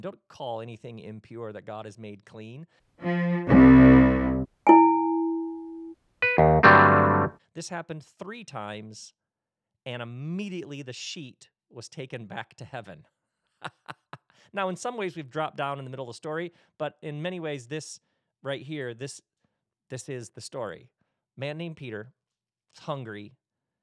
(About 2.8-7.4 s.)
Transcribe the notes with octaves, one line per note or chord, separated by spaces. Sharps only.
F3
C2
E4 G#5
B4
D#2
G2 D3 F#3 G3 A3 C4